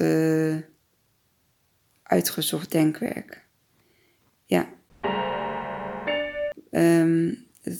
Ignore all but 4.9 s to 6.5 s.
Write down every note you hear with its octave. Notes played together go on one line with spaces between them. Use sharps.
F#1 D2 G3 G#4 A#5
D4 A6 C#7 F7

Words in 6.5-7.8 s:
um, het